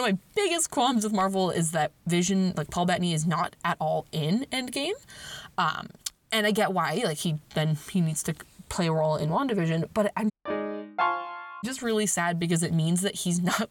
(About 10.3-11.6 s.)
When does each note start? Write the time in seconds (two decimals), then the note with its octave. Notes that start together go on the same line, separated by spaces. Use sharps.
10.45 G#3 D#4 D5
10.98 F5 G#5 A5 C6 C#6 F6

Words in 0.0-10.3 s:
of my biggest qualms with Marvel is that Vision, like Paul Bettany, is not at all in Endgame. Um, and I get why, like he then he needs to play a role in WandaVision, but I'm